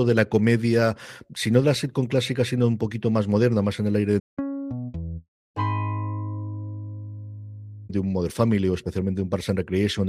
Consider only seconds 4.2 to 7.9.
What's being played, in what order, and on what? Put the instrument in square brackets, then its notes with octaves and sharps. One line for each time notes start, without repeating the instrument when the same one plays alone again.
[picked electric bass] C#4
B2
E2
[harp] G#2 C4 B5 C6 D#7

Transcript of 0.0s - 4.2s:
de la comedia, si no de la sitcom clásica, sino un poquito más moderna, más en el aire